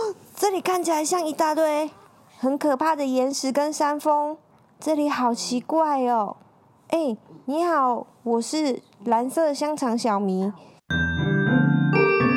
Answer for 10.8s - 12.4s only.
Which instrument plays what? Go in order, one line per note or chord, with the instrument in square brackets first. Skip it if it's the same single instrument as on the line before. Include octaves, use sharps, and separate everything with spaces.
[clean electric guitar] E2 [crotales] G6
[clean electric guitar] D3 E3 G3
[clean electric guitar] D3 F3 F4 [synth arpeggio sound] A3 B3 C4
[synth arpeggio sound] G4 A4 A#4 [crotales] D6 D7
[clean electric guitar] C#3 B3 [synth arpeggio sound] C#6 G#6 A6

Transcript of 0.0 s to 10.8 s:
这里看起来像一大堆很可怕的岩石跟山峰。这里好奇怪哦。哎，你好，我是蓝色香肠小迷，